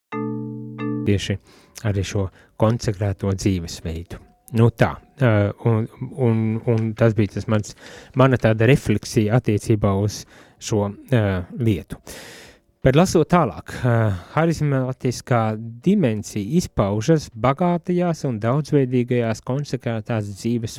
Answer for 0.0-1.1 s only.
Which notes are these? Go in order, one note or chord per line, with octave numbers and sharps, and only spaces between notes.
B2 A3 D4 A4
B2 A3 D4 A4